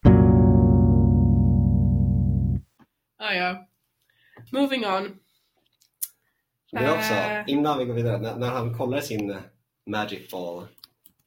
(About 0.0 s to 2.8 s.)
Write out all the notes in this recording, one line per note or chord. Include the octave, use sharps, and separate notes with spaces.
C2 F#2 A#2 F#3